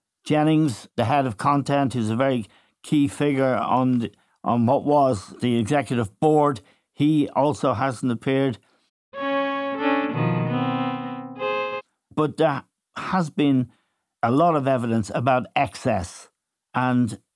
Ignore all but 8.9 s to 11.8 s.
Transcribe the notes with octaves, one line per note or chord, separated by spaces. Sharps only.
C#4 C#5
C#4 D4 A4
B2 D#3 F3
B3 C4
G#4 C5